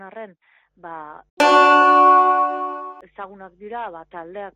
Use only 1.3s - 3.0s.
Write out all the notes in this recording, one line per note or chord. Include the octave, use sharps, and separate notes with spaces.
D4 F#4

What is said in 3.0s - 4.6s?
ezagunak dira, ba, taldeak,